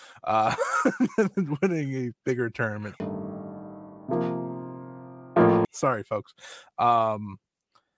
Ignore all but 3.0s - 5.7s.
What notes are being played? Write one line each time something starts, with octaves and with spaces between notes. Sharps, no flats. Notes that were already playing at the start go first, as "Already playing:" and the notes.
Already playing: A1 G2 D#3 A3 D#4
C3 F3 A#3
A1 A2 F3 A#3 F4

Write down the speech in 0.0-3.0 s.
Uh, winning a bigger tournament.